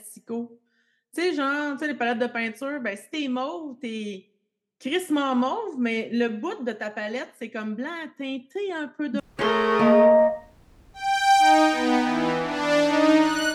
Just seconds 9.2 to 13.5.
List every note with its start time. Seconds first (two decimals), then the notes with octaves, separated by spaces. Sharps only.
9.39 A3 G#4 A#4 C#5 C6
9.79 A#3 D#5
10.94 G5
11.39 D#4
11.71 B3
12.05 E3
12.42 D4
12.82 D#4
13.18 F#6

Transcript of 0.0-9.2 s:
psycho. Tu sais, genre, tu sais, les palettes de peinture, ben si t'es mauve, t'es crissement mauve, mais le bout de ta palette, c'est comme blanc teinté un peu de